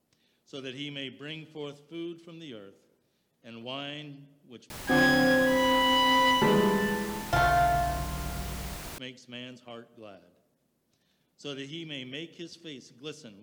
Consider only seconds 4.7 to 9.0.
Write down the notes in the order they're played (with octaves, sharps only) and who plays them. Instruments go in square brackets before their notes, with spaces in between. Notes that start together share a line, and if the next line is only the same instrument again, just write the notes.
[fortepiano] F#2 D3 F3 [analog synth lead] C4 [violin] G#6
[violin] B5
[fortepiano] E3 G3 G#3 [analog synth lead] A5
[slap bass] F#1 B1 D3 [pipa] A3 F4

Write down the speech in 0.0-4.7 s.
so that he may bring forth food from the earth and wine which